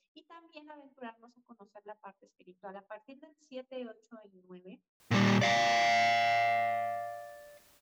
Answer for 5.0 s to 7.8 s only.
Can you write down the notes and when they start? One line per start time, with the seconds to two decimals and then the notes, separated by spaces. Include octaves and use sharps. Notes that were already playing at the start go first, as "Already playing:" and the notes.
5.11 A#2 G3
5.42 D5 F5